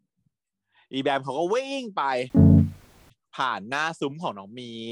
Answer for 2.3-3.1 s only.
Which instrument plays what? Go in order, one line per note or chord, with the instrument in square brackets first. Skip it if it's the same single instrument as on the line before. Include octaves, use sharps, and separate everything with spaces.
[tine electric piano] F#2 D3 F3 A3 C#4